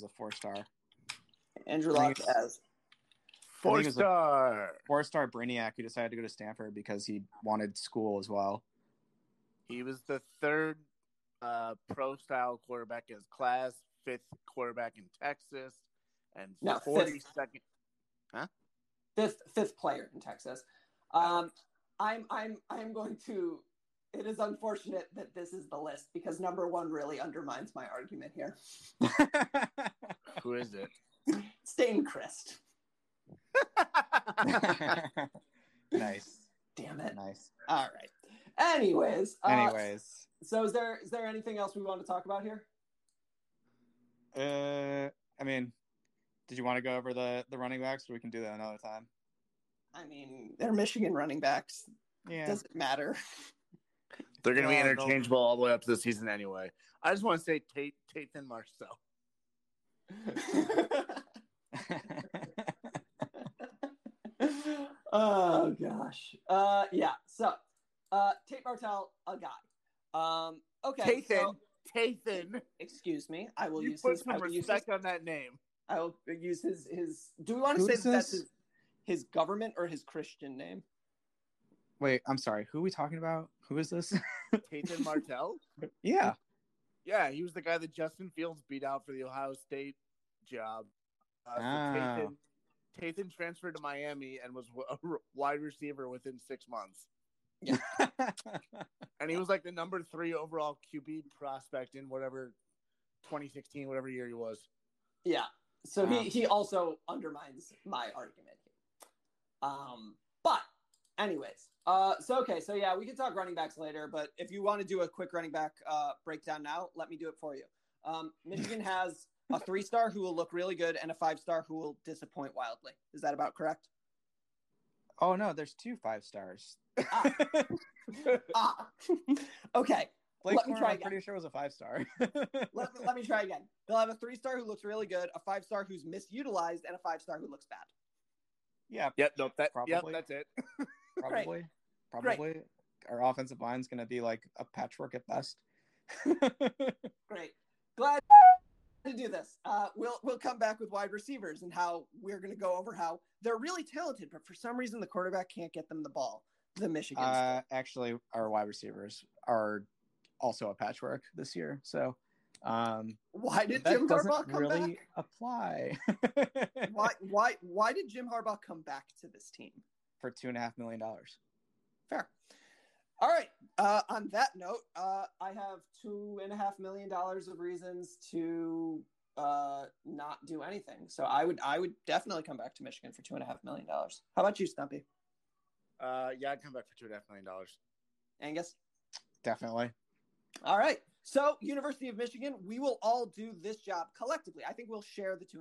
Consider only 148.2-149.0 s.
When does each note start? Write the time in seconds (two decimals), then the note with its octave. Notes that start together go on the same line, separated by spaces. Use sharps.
148.30 G#5
148.41 F#5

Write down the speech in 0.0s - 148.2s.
a four star. Andrew Luck as Four I think it was a- star. Four star Brainiac who decided to go to Stanford because he wanted school as well. He was the third uh, pro style quarterback in his class, fifth quarterback in Texas, and No, forty fifth. second. fifth fifth player in Texas. Um, I'm I'm I'm going to. It is unfortunate that this is the list because number one really undermines my argument here. Who is it? Staincrist. nice, Damn it. nice. All right. Anyways. Uh, Anyways, So is there is there anything else we want to talk about here? uh, I mean, did you want to go over the the running backs, or we can do that another time? I mean, they're Michigan running backs. Yeah. Does it matter? They're going to be interchangeable all the way up to the season anyway. I just want to say Tate, Tate and Marcel. oh gosh. Uh yeah. So uh Tate Martell, a guy. Um okay. Tathan. so- Tathan. excuse me. I will You use put his I some will use his, respect on that name. I will use his his do we want to Who say that that's his, his government or his Christian name? Wait, I'm sorry. Who are we talking about? Who is this? Tathan Martell. yeah. Yeah, he was the guy that Justin Fields beat out for the Ohio State job. Uh, so Ah. Tathan, Tathan transferred to Miami and was a wide receiver within six months. Yeah. and he was like the number three overall QB prospect in whatever 2016, whatever year he was. Yeah. So Wow. he he also undermines my argument here. Um, but anyways, uh, so okay, so yeah, we can talk running backs later. But if you want to do a quick running back uh, breakdown now, let me do it for you. Um, Michigan has a three star who will look really good and a five star who will disappoint wildly. Is that about correct? oh no, there's two five stars. Ah, okay. Blake Let me try I'm again. pretty sure was a five star. Let, let me try again. They'll have a three star who looks really good, a five star who's misutilized, and a five star who looks bad. yeah, Yep, nope, that, yep, that's it. probably. Probably. Our offensive line's going to be like a patchwork at best. Great. Glad